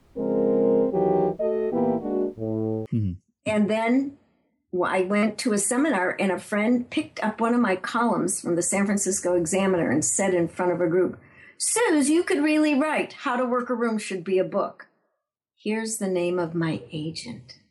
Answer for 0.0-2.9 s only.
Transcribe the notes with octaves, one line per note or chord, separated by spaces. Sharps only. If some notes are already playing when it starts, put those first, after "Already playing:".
C#3 F3 G#3 C4 A#4
E2 D#3 E3 F#3 G4
A3 F#4 A4 D#5
A#2 E3 A#3 B3 E4 G4
G#3 A#3 D4 F#4
A2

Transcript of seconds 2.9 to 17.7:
Mm-hmm. And then I went to a seminar, and a friend picked up one of my columns from the San Francisco Examiner and said in front of a group, Suze, you could really write. How to Work a Room should be a book. Here's the name of my agent.